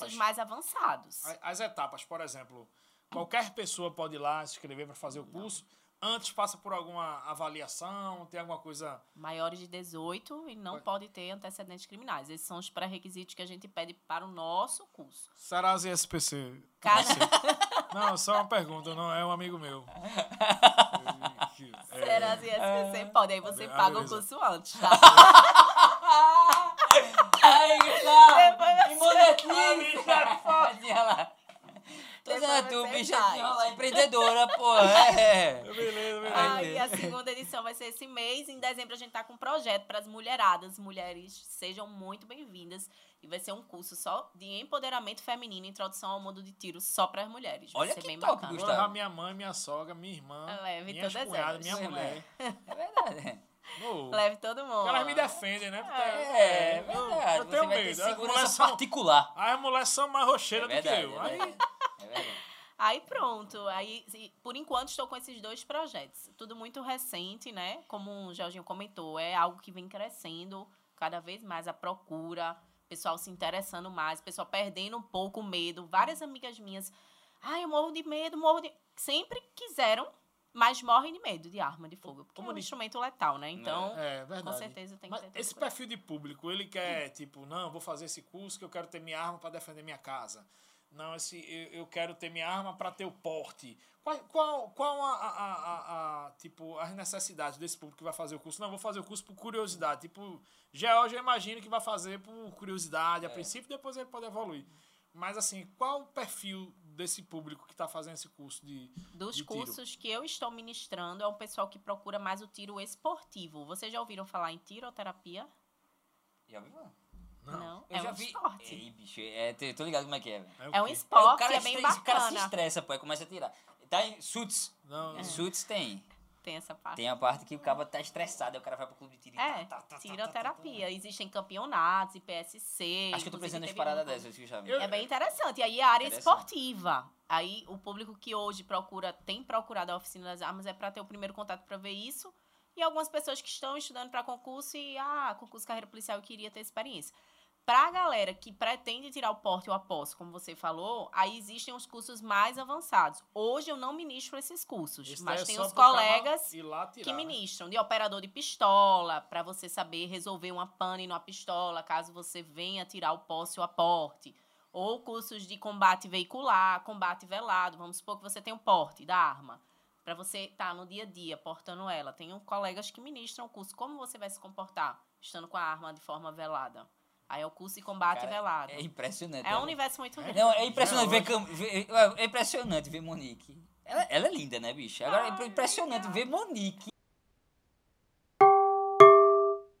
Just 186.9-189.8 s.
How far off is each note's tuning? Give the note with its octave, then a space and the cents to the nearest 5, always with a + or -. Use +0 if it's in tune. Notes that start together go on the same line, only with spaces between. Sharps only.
G4 +25 G5 -15 D6 -20
G4 +30 E5 -5 D6 +0